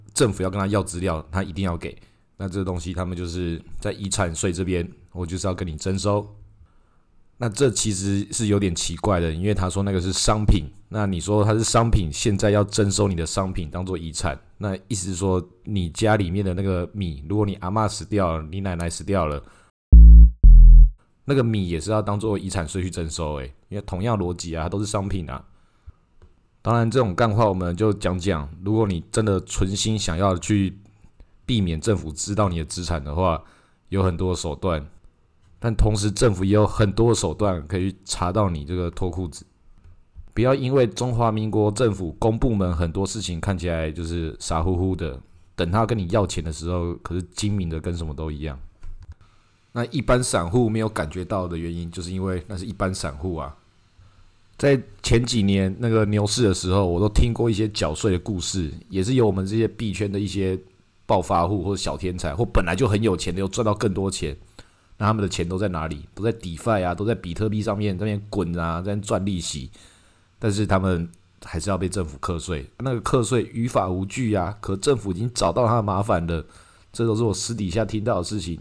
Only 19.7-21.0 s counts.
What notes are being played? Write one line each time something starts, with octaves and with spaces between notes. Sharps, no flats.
A1
E1